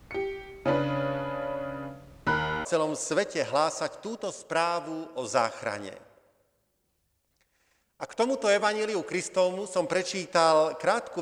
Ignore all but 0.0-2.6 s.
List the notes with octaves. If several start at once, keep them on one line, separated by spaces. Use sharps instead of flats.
G4 C#7
C#3 C#4 D4 B4
D#2 A#4 B5 F#6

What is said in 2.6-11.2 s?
celom svete hlásať túto správu o záchrane. A k tomuto evaníliu Kristovmu som prečítal krátku